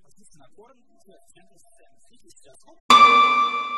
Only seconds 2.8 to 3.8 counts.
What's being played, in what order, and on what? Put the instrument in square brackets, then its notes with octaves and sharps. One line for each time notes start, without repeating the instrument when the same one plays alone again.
[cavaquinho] D6